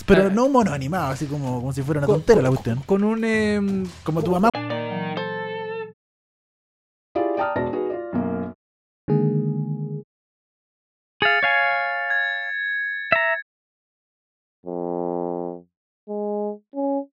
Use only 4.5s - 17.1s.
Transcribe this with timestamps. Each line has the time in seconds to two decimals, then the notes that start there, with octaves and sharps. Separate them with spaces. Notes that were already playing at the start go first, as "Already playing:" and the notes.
4.55 A#2 D4 G#5
4.70 A#3 D#4 A#4 D5
4.90 E3 F#3
5.17 A4 C5
7.15 E4 F4 G4 G#4 D5 F5
7.37 D5 G5 A5 A#5 D#6 F6
7.56 E1 F#4 C5 D5 A5 A#6
7.72 D#4 F#4 G#4 B4
7.90 F4 D5
8.12 B1 F#2 A#3
9.08 D3 D#3 G#3 A#3 G#4
11.22 G#4 F5 A6 C#7
11.43 C#5 F5 G#5
12.10 G#6
13.12 E5 A#5
14.66 F2
16.09 G#3
16.75 C#4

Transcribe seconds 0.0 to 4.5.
pero Ah. no mono animado, así como, como si fuera una Con- tontera la cuestión. Con un. em, Como tu mamá